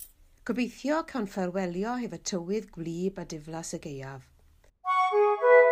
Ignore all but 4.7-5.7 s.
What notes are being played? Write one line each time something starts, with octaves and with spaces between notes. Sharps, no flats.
F#5 C#6
G#4
B4 E5